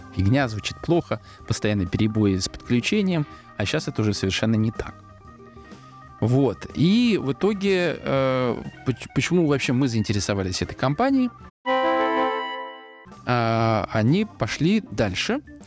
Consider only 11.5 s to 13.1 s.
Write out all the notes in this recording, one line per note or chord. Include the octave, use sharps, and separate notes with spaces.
C4 B5
E4
A4
C4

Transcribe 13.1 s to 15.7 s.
Э, они пошли дальше